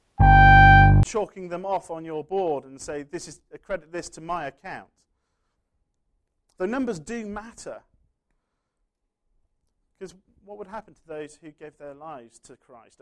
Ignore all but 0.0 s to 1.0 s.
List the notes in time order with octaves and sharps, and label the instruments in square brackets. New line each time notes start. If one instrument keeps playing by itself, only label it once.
[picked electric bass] G1 [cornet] G5